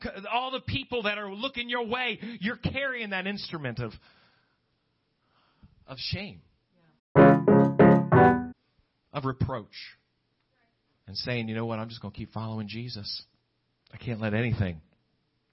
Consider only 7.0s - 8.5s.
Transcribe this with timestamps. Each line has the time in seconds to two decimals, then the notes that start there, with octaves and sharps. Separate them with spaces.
7.15 C#3 E3 G#3 C#4 F4
7.48 C#3 F3 G#3
7.79 C#3 F3 G#3
8.12 E2 B2 G3 B3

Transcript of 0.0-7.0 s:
all the people that are looking your way. You're carrying that instrument of, of shame,